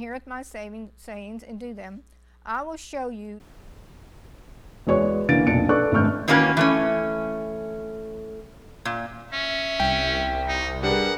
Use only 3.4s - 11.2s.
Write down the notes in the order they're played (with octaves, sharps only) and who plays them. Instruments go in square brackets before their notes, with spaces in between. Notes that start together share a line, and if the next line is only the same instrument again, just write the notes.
[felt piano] E2 G#3 F#4 C#5 D5 C#6
D3 E3 A#3 A6 D7
F1 B1 A#2 D4 C#7 D7
A4 B4 D5 C#6 D6 F#6
G#1 G2 A3 C#6 F6 G6
[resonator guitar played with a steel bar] D#3 E3 A#3 C#4 F#4 B4
E3 A3 C#4
A#2
[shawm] C#4 [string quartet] E5
[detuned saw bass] C2 [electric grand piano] G5
[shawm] D#4
[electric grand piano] G3 D4 [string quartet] G#4 A#4 B4 [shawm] F#5